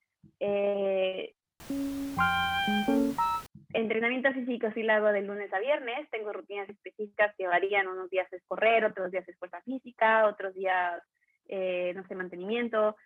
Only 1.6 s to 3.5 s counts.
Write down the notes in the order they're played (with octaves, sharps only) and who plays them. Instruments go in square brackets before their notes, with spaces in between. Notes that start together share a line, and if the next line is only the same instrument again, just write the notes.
[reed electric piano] C#4
[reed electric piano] F2 C6 F6 [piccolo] G5
[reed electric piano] G#3
A#3 C#4 A4
[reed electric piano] A#5 [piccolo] E6